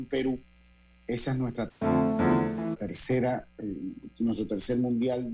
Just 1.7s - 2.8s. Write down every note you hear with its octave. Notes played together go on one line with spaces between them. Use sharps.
F2 D3 F3 A3
E2 D3 F3
E3